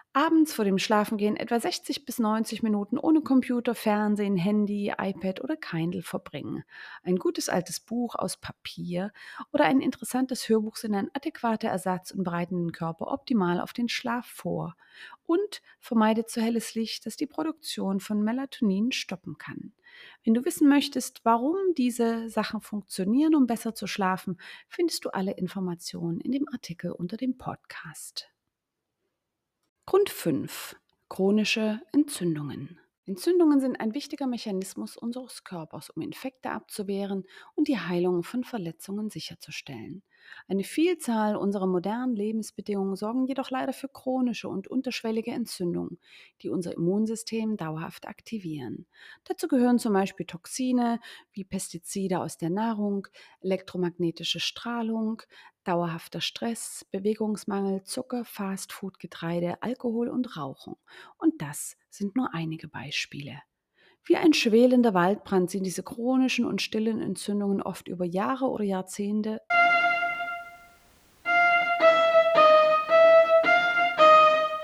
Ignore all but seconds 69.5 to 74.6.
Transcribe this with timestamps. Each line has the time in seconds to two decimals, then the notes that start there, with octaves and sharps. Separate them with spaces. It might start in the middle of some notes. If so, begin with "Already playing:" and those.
Already playing: F5
71.26 F5
71.80 E5
72.35 D#5
72.89 E5
73.44 F5
73.98 D#5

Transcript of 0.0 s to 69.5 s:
abends vor dem Schlafengehen etwa 60 bis 90 Minuten ohne Computer, Fernsehen, Handy, iPad oder Kindle verbringen. Ein gutes altes Buch aus Papier oder ein interessantes Hörbuch sind ein adäquater Ersatz und bereiten den Körper optimal auf den Schlaf vor. Und vermeidet zu helles Licht, das die Produktion von Melatonin stoppen kann. Wenn du wissen möchtest, warum diese Sachen funktionieren, um besser zu schlafen, findest du alle Informationen in dem Artikel unter dem Podcast. Grund 5. Chronische Entzündungen. Entzündungen sind ein wichtiger Mechanismus unseres Körpers, um Infekte abzuwehren und die Heilung von Verletzungen sicherzustellen. Eine Vielzahl unserer modernen Lebensbedingungen sorgen jedoch leider für chronische und unterschwellige Entzündungen, die unser Immunsystem dauerhaft aktivieren. Dazu gehören zum Beispiel Toxine wie Pestizide aus der Nahrung, elektromagnetische Strahlung, dauerhafter Stress, Bewegungsmangel, Zucker, Fastfood, Getreide, Alkohol und Rauchen. Und das sind nur einige Beispiele. Wie ein schwelender Waldbrand sind diese chronischen und stillen Entzündungen oft über Jahre oder Jahrzehnte